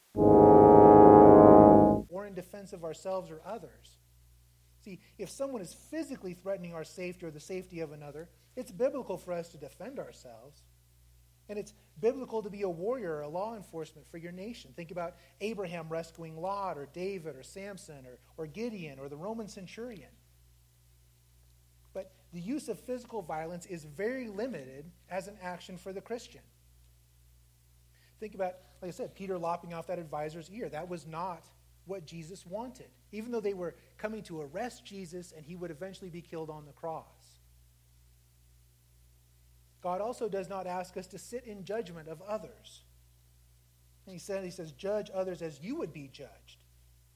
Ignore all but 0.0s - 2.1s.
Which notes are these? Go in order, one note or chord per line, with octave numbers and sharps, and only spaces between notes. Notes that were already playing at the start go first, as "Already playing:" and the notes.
A1 D#2 G#2 G#3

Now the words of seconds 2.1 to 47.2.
or in defense of ourselves or others. See, if someone is physically threatening our safety or the safety of another, it's biblical for us to defend ourselves. And it's biblical to be a warrior or a law enforcement for your nation. Think about Abraham rescuing Lot or David or Samson or, or Gideon or the Roman centurion. But the use of physical violence is very limited as an action for the Christian. Think about, like I said, Peter lopping off that advisor's ear. That was not what Jesus wanted, even though they were coming to arrest Jesus and he would eventually be killed on the cross. God also does not ask us to sit in judgment of others. And he said, he says, judge others as you would be judged.